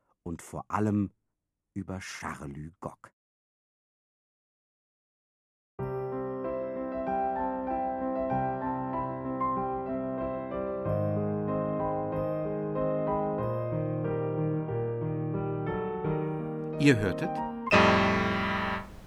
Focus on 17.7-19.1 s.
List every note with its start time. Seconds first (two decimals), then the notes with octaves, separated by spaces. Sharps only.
17.71 F2 A2 G3 D#5 D#7 E7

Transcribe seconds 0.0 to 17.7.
und vor allem über Charlü Gock. Ihr hörtet